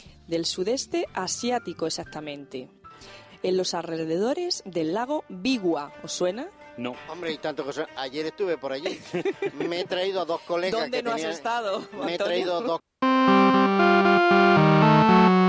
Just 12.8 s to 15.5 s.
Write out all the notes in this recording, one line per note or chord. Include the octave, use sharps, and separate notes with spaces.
C4
G3
G3
F4
F4
G3
D#3
A3
F#3